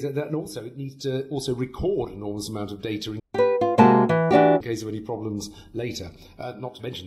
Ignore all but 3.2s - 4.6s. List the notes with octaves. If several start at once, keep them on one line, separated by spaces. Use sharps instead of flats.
G4 B4
F4
C3 G#3 A#3 F#4 A#4 A5
E3
E3 D4 F#4 G4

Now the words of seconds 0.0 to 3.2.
and also it needs to also record an enormous amount of data in